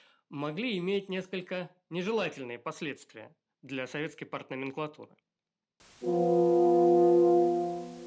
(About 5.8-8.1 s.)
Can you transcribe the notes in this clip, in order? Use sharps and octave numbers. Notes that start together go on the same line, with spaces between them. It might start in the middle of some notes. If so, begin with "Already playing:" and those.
F3 B3 F4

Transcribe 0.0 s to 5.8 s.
могли иметь несколько нежелательные последствия для советской партноменклатуры.